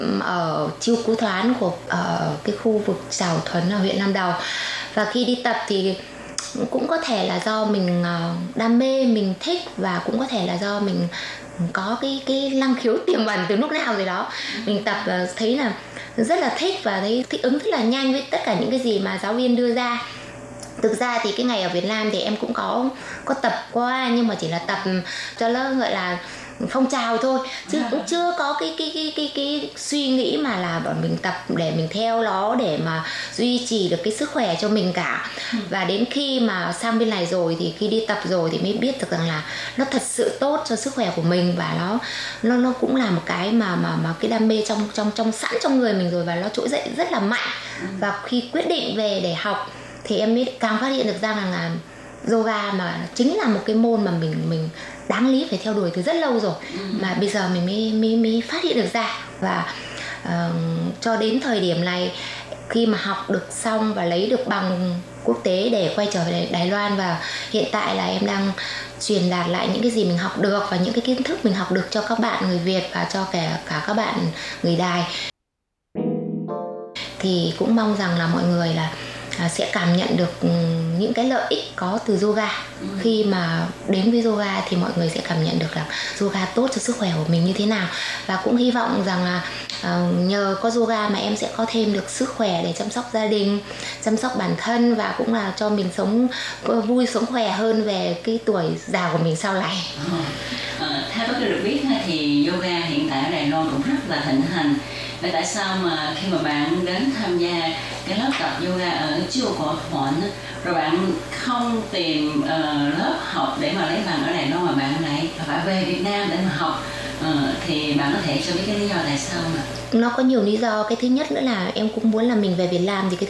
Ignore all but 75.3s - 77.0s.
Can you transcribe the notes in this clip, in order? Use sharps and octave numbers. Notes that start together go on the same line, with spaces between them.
E3 G3 G#3 A#3 B3 D#4
F4 A4 C5 D5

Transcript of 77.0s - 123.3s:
thì cũng mong rằng là mọi người là sẽ cảm nhận được ừ, những cái lợi ích có từ yoga. Ừ. khi mà đến với yoga thì mọi người sẽ cảm nhận được là yoga tốt cho sức khỏe của mình như thế nào. Và cũng hy vọng rằng là uh, nhờ có yoga mà em sẽ có thêm được sức khỏe để chăm sóc gia đình chăm sóc bản thân và cũng là cho mình sống vui sống khỏe hơn về cái tuổi già của mình sau này. À, theo bác được biết thì yoga hiện tại ở Đài Loan cũng rất là thịnh hành. Vậy tại sao mà khi mà bạn đến tham gia cái lớp tập yoga ở chùa của Thuận rồi bạn không tìm uh, lớp học để mà lấy bằng ở Đài Loan mà bạn lại phải về Việt Nam để mà học. Uh, thì bạn có thể cho biết cái lý do tại sao mà? Nó có nhiều lý do. Cái thứ nhất nữa là em cũng muốn là mình về Việt Nam thì cái